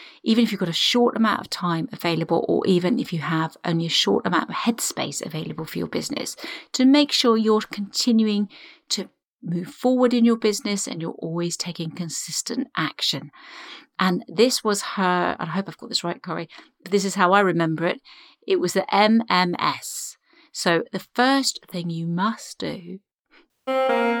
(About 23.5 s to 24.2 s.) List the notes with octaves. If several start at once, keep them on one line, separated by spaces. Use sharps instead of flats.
C4
A#3